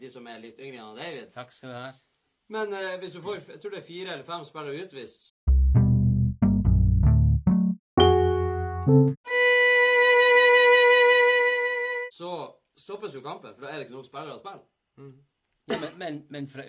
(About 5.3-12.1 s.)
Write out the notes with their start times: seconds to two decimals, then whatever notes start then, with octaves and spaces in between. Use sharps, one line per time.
5.48 C2
5.75 D#1 B2 G3
6.42 G1 G3 A#3
6.65 A#1 F#2
7.03 D2 A2
7.47 F#3 G#3 A3
7.97 F2 F#4 G#4 G7
8.87 C#3 C4 A4
9.30 B4 B6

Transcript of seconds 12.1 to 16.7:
så stoppes jo kampen, for da er det ikke nok spillere å spille. Ja, men, men, men fra